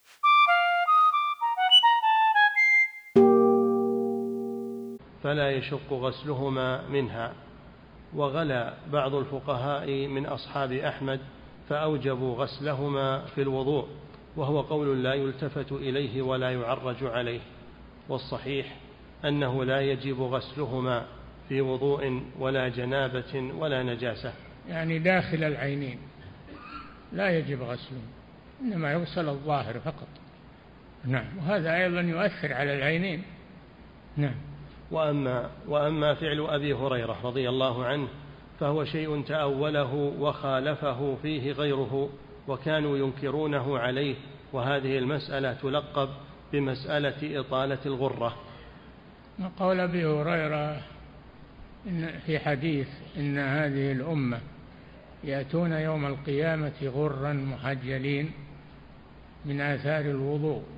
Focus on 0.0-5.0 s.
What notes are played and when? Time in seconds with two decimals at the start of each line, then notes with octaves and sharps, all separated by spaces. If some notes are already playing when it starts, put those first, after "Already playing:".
0.23 D6
0.48 F5
0.87 D#6
1.13 D6
1.41 A#5
1.57 F#5
1.70 F#7
1.83 A#5
2.02 A5
2.34 G#5
2.56 C7
3.16 A#3 G4